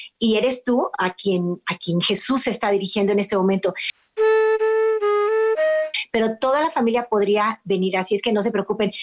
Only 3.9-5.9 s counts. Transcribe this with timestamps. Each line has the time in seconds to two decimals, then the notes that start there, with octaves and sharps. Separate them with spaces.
4.18 A4
4.60 A4
5.01 G#4
5.28 A4
5.57 D#5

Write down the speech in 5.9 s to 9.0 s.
pero toda la familia podría venir, así es que no se preocupen.